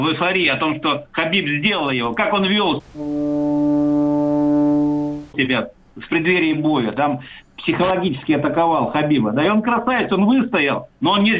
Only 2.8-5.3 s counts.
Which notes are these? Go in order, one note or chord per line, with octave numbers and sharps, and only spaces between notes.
D3 D4